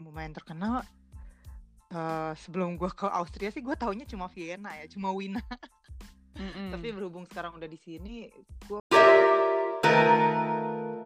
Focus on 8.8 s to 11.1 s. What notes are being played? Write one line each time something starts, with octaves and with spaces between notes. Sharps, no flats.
F4 G4 A#4 C#5 D5 E5
D#3 A3 F4 A#4 B4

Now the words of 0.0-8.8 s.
lumayan terkenal eh, sebelum gua ke Austria sih gue taunya cuma Vienna ya cuma Wina Mm-mm. tapi berhubung sekarang udah di sini gue